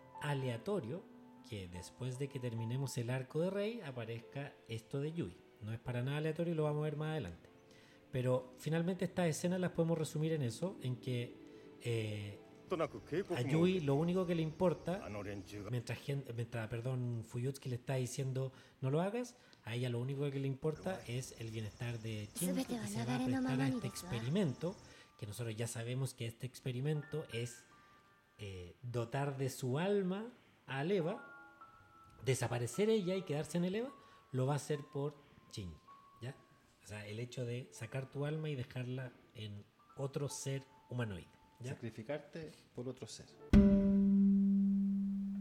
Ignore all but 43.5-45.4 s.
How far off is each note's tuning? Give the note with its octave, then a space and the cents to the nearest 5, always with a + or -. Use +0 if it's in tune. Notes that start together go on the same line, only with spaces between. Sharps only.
G3 +10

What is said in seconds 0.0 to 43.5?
aleatorio que después de que terminemos el arco de Rey aparezca esto de Yui. No es para nada aleatorio y lo vamos a ver más adelante. Pero finalmente estas escenas las podemos resumir en eso, en que eh, a Yui lo único que le importa, mientras, mientras perdón, Fuyutsuki le está diciendo no lo hagas, a ella lo único que le importa es el bienestar de Chinko que se va a prestar a este experimento, que nosotros ya sabemos que este experimento es eh, dotar de su alma a Leva, desaparecer ella y quedarse en el Eva, lo va a hacer por Chin. O sea, el hecho de sacar tu alma y dejarla en otro ser humanoide. Sacrificarte por otro ser.